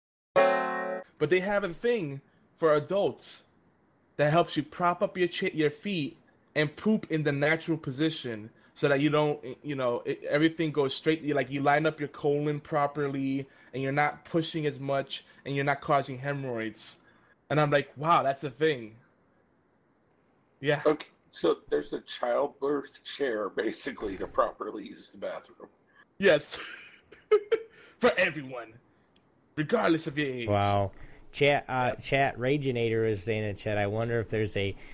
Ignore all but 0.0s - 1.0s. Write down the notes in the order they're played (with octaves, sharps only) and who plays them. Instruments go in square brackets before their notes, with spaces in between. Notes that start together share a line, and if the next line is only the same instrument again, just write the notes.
[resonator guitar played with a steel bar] F#3 A3 C4 [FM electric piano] C#5 A#6